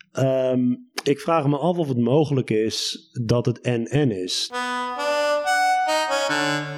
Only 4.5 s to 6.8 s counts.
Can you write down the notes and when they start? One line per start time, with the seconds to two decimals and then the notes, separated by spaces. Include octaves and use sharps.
4.53 B3
4.98 D4
5.46 F#5
5.88 D#4
6.10 C#4
6.29 D3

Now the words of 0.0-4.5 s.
um, ik vraag me af of het mogelijk is dat het NN is.